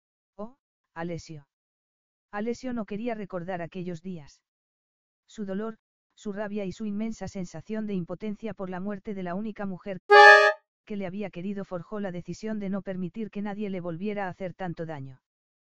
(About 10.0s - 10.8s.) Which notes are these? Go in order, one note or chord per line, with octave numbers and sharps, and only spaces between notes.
G#4 D5 D#5 G#5 A5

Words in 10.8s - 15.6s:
que le había querido forjó la decisión de no permitir que nadie le volviera a hacer tanto daño.